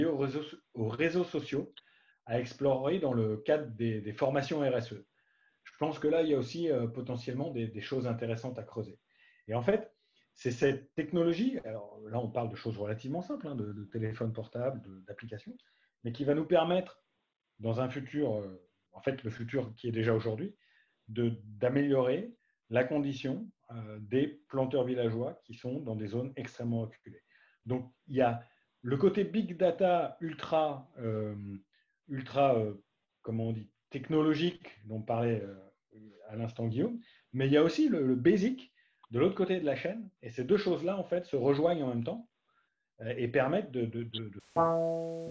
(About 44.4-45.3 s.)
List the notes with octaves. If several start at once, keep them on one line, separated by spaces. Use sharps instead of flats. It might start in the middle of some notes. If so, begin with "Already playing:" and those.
E3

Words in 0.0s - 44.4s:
aux réseaux, aux réseaux sociaux à explorer dans le cadre des, formations RSE. Je pense que là, il y a aussi potentiellement des, choses intéressantes à creuser. Et en fait, c'est cette technologie, alors là on parle de choses relativement simples, hein, de, téléphone portable, d'applications, mais qui va nous permettre dans un futur, euh, en fait le futur qui est déjà aujourd'hui, d'améliorer la condition euh, des planteurs villageois qui sont dans des zones extrêmement reculées. Donc il y a le côté big data ultra, euh, ultra comment on dit, technologique dont parlait à l'instant Guillaume, mais il y a aussi le, basic de l'autre côté de la chaîne. Et ces deux choses-là, en fait, se rejoignent en même temps euh, et permettent de,